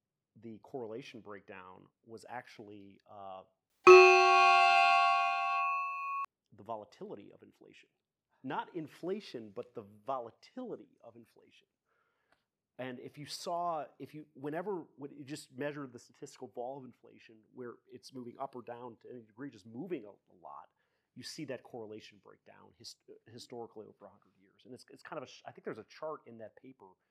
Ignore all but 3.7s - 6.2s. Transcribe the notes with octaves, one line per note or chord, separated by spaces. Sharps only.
F#4 F5 G5 C#6 E7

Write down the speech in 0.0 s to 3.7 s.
the correlation breakdown was actually uh,